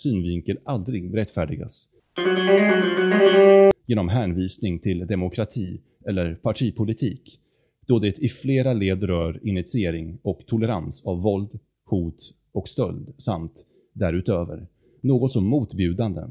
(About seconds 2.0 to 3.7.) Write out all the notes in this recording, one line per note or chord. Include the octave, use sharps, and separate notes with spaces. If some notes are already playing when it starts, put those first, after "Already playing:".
F3
F#3
F#3
G3
G#3
F#3
F3
F#3
G#3
G3
F#3
G3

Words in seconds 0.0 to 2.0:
synvinkel aldrig rättfärdigas